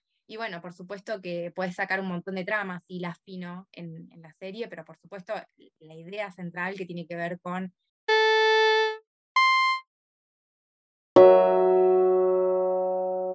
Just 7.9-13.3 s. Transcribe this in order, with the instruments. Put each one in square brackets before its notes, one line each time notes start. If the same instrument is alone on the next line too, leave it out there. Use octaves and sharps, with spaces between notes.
[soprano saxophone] A4
C6
[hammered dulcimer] F#3 E5